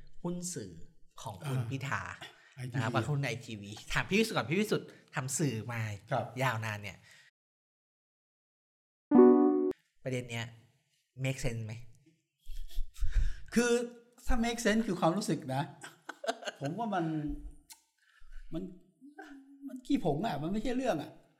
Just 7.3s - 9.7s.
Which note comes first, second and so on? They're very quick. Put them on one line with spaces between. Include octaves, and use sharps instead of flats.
D4 B3 F#4